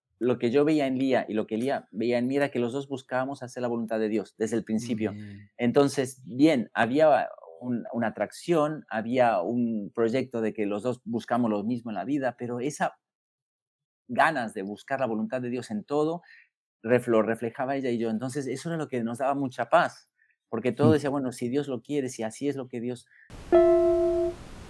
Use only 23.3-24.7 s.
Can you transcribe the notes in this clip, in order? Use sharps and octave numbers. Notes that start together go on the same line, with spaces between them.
F4 E5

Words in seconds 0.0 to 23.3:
lo que yo veía en Lía y lo que Lía veía en mí era que los dos buscábamos hacer la voluntad de Dios desde el principio. Entonces, bien, había una atracción, había un proyecto de que los dos buscamos lo mismo en la vida, pero esa ganas de buscar la voluntad de Dios en todo, lo reflejaba ella y yo. Entonces, eso era lo que nos daba mucha paz, porque todo mm. decía, bueno, si Dios lo quiere, si así es lo que Dios